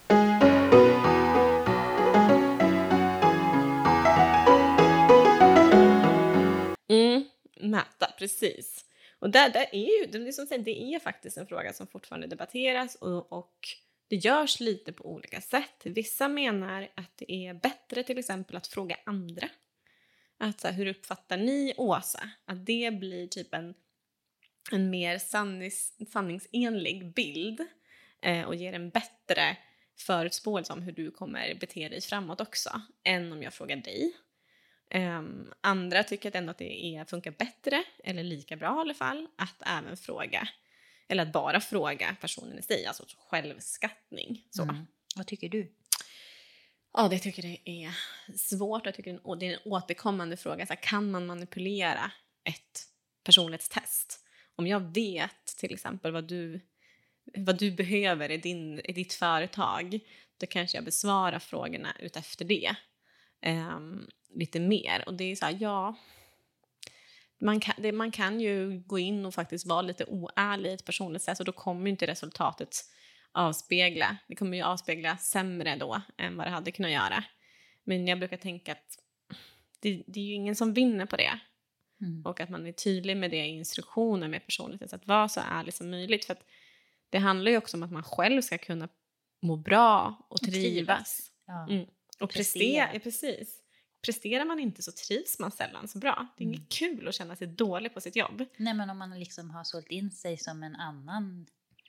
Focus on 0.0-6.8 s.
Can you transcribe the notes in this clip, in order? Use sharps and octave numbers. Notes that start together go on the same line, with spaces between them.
G#3 G#4
F#1 C#4 C#5
B2 B3 B4
E2
B3
B1
F#3 G#4
B4
G#3 G#4
B2 C#4 C#5
F#2 E4 E5
F#2 F#4 F#5
E3 G#4 G#5
C#3
E2
E5
E2 F#5
G#5
C#4 B4 B5
E3 G#4 G#5
B3 B4 B5
G#4 G#5
F#2 F#4 F#5
E4 E5
G#3 F#4
E3
F#2